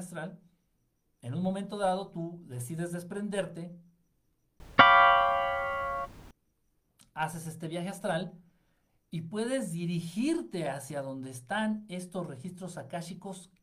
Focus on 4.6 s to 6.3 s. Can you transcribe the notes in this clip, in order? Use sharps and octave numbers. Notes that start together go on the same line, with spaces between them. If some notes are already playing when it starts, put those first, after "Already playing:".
C#5 F5 G5 B5 D6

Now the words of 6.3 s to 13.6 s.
haces este viaje astral y puedes dirigirte hacia donde están estos registros akáshicos